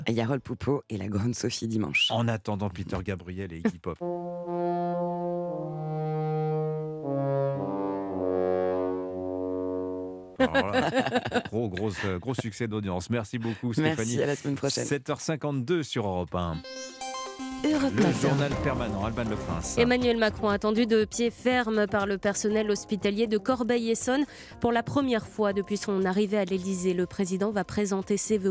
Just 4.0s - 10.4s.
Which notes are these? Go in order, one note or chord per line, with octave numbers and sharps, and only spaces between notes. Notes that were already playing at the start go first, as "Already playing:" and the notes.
Already playing: F3
F3
F3
D#3
C#3
G2
F#2
F#2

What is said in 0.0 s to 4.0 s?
Yarol Poupeau et la grande Sophie dimanche. En attendant Peter Gabriel et Iggy Pop.